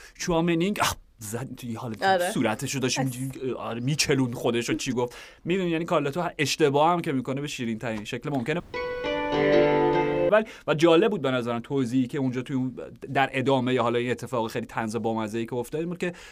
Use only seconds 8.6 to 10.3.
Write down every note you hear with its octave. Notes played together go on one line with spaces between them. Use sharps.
B4 C#6
D4 D5
D3 G3 B3
B3 F4 A4 A5
F3 C5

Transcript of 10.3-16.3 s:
ولی و جالب بود به نظرم توضیحی که اونجا توی اون در ادامه یا حالا این اتفاق خیلی طنز بامزه ای که افتاد این بود که